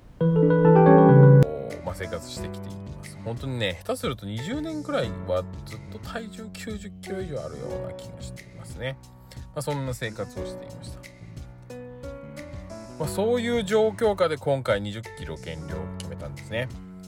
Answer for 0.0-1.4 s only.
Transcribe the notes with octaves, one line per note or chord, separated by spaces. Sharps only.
E3 B4
A4
D4
B4
E3 A4 A5
G4 G5
G3 C#4 C#5
B4
C#3 B4
B4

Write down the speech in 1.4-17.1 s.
まあ、生活してきています。本当にね下手すると20年くらいはずっと体重90キロ以上あるような気がしていますね、まあ、そんな生活をしていました、まあ、そういう状況下で今回20キロ減量を決めたんですね。